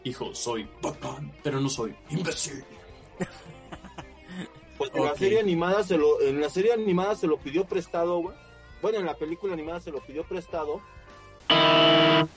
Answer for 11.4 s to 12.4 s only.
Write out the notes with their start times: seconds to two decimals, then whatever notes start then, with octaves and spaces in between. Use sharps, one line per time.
11.51 D#3 E4